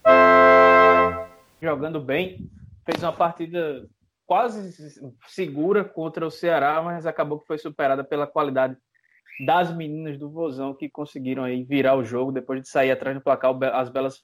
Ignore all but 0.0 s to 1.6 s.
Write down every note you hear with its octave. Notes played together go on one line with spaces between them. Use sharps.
F2 C5 E5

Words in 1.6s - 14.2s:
jogando bem, fez uma partida quase segura contra o Ceará, mas acabou que foi superada pela qualidade das meninas do Vozão que conseguiram aí virar o jogo depois de sair atrás do placar. As Belas